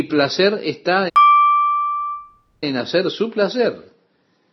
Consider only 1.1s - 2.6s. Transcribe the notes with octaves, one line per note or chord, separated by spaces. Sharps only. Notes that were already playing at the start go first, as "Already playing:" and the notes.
D6